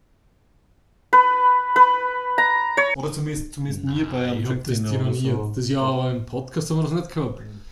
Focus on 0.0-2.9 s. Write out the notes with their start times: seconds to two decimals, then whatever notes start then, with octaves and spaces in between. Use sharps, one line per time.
1.13 B4
1.76 B4
2.38 A#5
2.77 C#5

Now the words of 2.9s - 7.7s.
Oder zumindest, zumindest mir bei einem ich das Dinner oder tyraniert. Das ja, aber im Podcast haben wir das nicht gehabt.